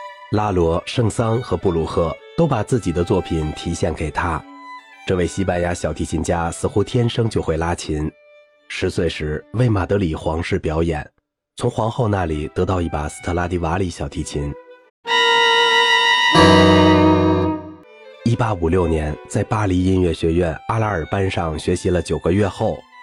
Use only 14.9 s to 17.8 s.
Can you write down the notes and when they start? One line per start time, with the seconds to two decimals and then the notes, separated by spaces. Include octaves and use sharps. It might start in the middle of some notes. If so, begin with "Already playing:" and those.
15.09 A#4 A#5 B5
16.35 F#2 E3 D#4